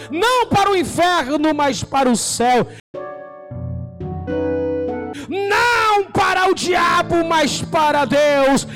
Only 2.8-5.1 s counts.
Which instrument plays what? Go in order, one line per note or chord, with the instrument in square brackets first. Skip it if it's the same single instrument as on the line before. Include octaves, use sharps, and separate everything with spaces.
[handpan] F#4 C#5 D5
[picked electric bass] F2 B2
[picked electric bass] F2 D#3 F#3 [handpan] F#4
[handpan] C#4 D#4 C#5 [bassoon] B4
[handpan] B3 A4 F#5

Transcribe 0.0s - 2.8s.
Não para o inferno, mas para o céu.